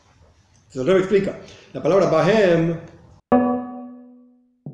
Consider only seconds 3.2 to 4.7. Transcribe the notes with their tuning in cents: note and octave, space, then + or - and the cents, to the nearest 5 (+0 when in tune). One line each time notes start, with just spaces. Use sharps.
B3 +5 C#5 +45